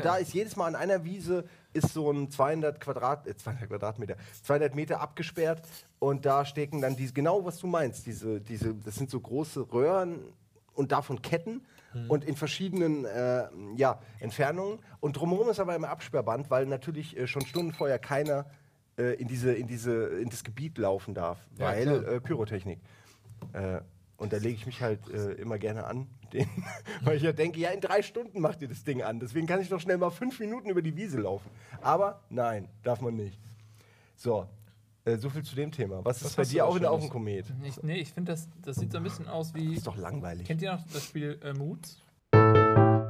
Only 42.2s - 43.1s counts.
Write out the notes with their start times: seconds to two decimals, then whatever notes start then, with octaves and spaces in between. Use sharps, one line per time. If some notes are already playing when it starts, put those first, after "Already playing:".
42.33 A2 A4
42.55 A2 A4
42.76 A2 G4